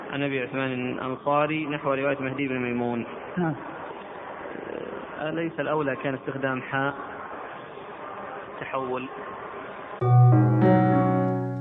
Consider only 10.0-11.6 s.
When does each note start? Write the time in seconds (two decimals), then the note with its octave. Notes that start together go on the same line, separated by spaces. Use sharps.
10.01 B2 F#4
10.32 G#2
10.62 F#3
10.92 C#4